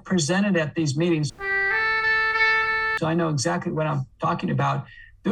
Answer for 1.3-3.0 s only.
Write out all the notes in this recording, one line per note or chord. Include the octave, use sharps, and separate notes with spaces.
G4
A4
A4
A4
A4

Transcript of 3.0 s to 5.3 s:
so I know exactly what I'm talking about. There